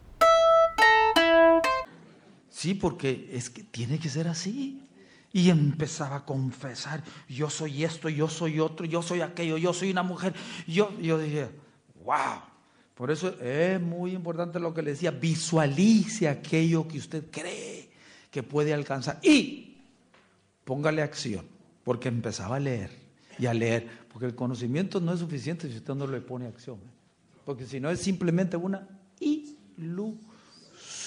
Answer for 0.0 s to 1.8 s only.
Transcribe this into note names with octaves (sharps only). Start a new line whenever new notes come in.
E5
A4 A#5
E4
C5